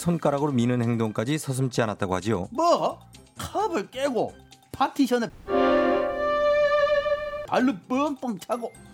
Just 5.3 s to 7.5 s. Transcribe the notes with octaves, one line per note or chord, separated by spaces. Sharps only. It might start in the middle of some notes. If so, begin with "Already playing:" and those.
C4 D#4 F4 G4 C#5 D5
D5